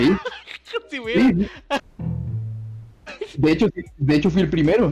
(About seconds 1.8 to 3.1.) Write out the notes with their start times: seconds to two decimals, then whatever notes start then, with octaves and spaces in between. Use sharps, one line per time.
1.99 E2 B2 E3 F3
2.27 A2